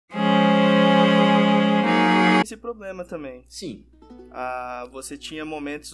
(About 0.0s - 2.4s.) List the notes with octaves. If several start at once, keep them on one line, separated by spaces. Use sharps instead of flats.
F3 G#3 C#4 G#4 C5
F#3 A#3 D#4 G#4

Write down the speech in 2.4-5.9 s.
esse problema também. Sim, Ah, você tinha momentos